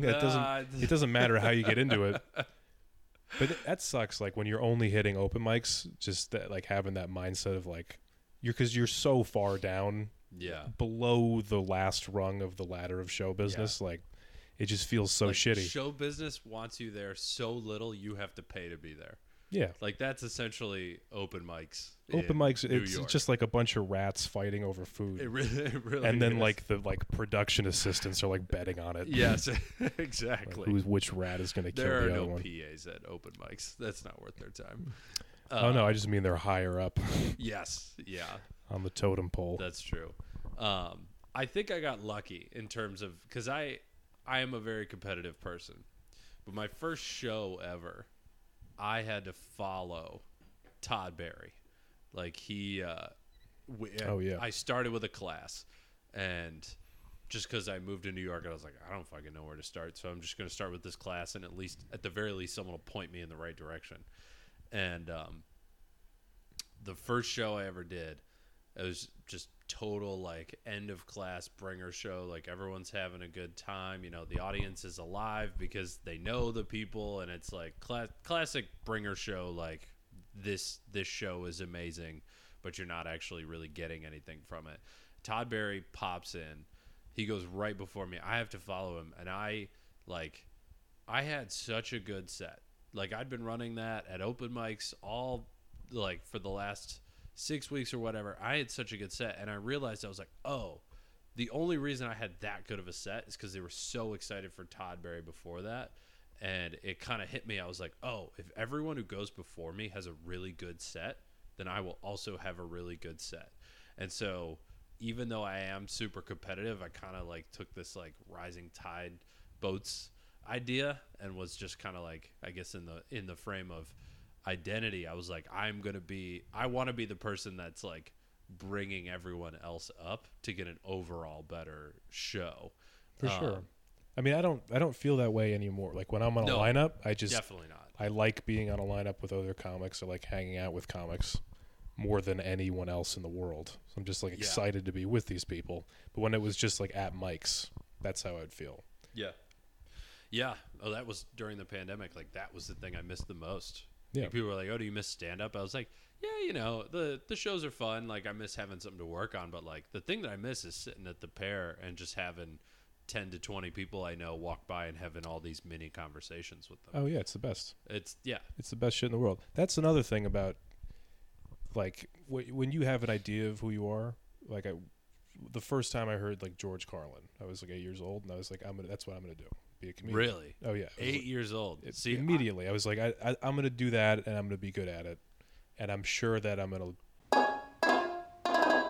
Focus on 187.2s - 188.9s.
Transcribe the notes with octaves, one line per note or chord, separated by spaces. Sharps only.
C#4
E4
F4
F4
E4
D#4
E4